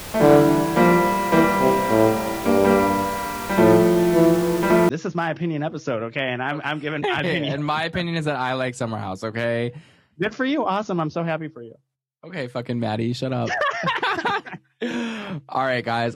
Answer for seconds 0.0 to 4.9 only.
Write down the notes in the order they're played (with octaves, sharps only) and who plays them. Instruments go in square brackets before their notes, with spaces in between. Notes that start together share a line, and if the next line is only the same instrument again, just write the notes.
[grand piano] A3
[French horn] D3 [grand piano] E3 G3
[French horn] F3 [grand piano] G3 A#3
[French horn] E3 [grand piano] G3 A#3
[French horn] C3
A2
[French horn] G2 [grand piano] A#3
[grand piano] G3 A#3
G3
[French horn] A2 [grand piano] F3 A3
[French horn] E3
[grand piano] G3
F3 A3